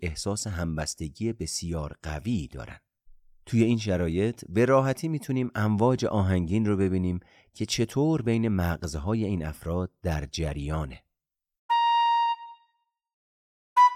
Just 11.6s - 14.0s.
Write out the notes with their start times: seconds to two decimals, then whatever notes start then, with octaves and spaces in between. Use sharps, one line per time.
11.69 A#5
13.76 B5